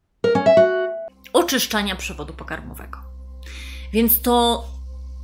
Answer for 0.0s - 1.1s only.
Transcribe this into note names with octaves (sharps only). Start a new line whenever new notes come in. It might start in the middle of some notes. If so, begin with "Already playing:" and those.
A#4
C#4
E5
F#4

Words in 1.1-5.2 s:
oczyszczania przewodu pokarmowego. Więc to